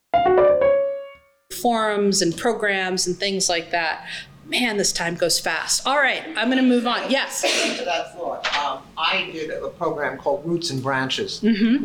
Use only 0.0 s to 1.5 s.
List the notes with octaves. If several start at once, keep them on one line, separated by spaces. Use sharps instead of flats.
F5
F#4
D5
C5
C#5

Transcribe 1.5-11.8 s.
forums and programs and things like that. Man, this time goes fast. All right, I'm going to move on. Yes. that thought, um, I did a program called Roots and Branches, Mm-hmm.